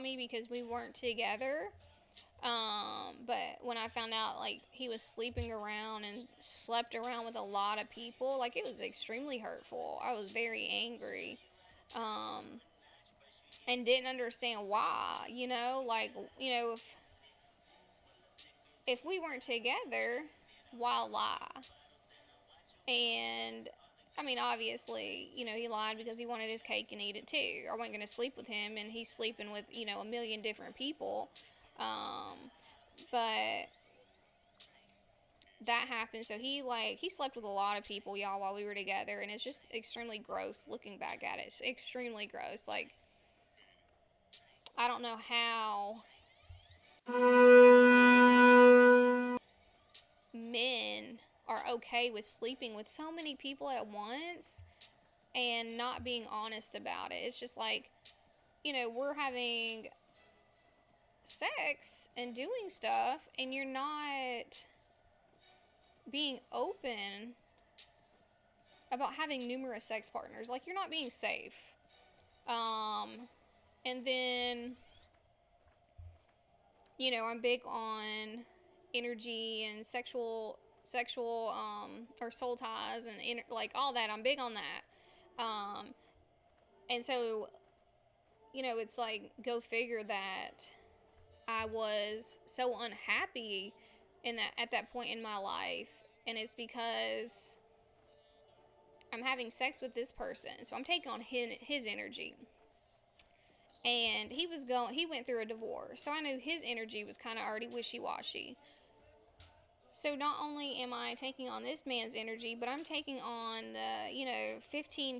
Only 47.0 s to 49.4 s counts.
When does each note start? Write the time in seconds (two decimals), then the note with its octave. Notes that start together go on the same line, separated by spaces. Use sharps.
47.12 B3 B4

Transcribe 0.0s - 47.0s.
me because we weren't together. Um, but when I found out like he was sleeping around and slept around with a lot of people, like it was extremely hurtful. I was very angry. Um, and didn't understand why, you know, like, you know, if if we weren't together, why lie? And I mean, obviously, you know, he lied because he wanted his cake and eat it too. I wasn't going to sleep with him, and he's sleeping with, you know, a million different people. Um, but that happened. So he, like, he slept with a lot of people, y'all, while we were together, and it's just extremely gross looking back at it. It's extremely gross. Like, I don't know how